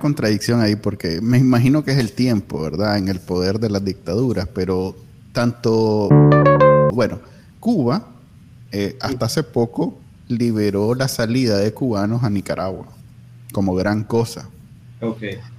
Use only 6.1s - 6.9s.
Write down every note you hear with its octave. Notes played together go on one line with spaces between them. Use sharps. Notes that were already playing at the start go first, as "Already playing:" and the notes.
Already playing: D2 D3
D5
C#5
C5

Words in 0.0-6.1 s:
contradicción ahí porque me imagino que es el tiempo, ¿verdad? En el poder de las dictaduras, pero tanto,